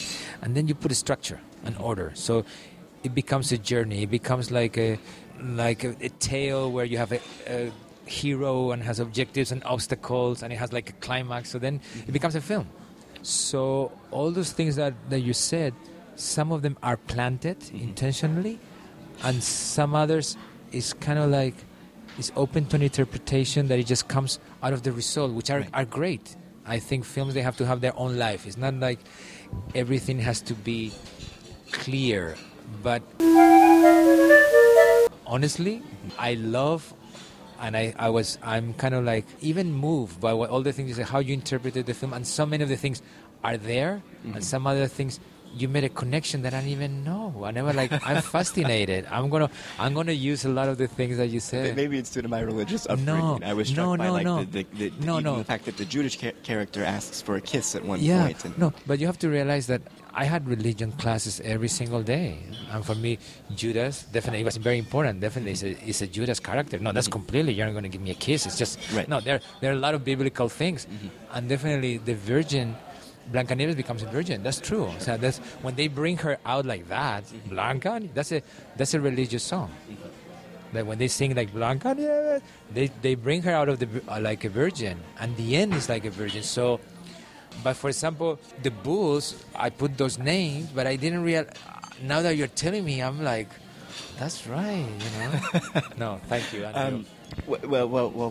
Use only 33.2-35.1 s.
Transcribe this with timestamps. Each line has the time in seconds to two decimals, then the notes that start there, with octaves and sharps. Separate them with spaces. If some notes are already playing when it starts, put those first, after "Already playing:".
Already playing: E4
33.36 F5 G5
33.49 G5
33.59 E4 F#5 G#5
33.82 D#5 F5
34.06 C#5
34.18 C#5
34.29 D5
34.52 A#4 D5
34.76 D5 E5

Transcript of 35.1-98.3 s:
honestly, mm-hmm. I love and I, I was I'm kind of like even moved by what all the things you say, how you interpreted the film, and so many of the things are there, and mm-hmm. some other things you made a connection that I didn't even know. I never like I'm fascinated. I'm gonna I'm gonna use a lot of the things that you said. Maybe it's due to my religious No, upbringing. I was struck no, by no, like no. the, the, the, No, no. the fact that the Judas cha- character asks for a kiss at one yeah, point. And, no, but you have to realize that I had religion classes every single day, and for me, Judas definitely was very important. Definitely, is a, is a Judas character. No, that's completely. You're not going to give me a kiss. It's just Mm-hmm. Right. Mm-hmm. no. There, there are a lot of biblical things, and definitely the Virgin. Blancanieves becomes a virgin. That's true. So that's when they bring her out like that. Blanca. That's a that's a religious song. That when they sing like Blanca, they they bring her out of the uh, like a virgin, and the end is like a virgin. So, but for example, the bulls, I put those names, but I didn't real. Now that you're telling me, I'm like, that's right. You know. no, thank you. Well, well, well.